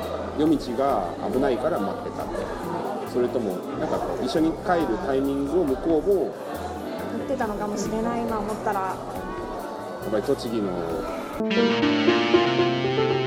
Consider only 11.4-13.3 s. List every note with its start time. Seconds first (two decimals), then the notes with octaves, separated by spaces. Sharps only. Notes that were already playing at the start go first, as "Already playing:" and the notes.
Already playing: A3
11.51 G3
11.57 A#3
11.70 A#2
11.82 A#2 D4
11.90 A2
12.07 A#2 F4
12.34 F4
12.46 C3
12.58 F4
12.84 G4
12.97 A4
13.10 G4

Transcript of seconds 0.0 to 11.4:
夜道が危ないから待ってた。ってそれともなんかこう一緒に帰るタイミングを向こうも。言ってたのかもしれない今思ったら。やっぱり栃木の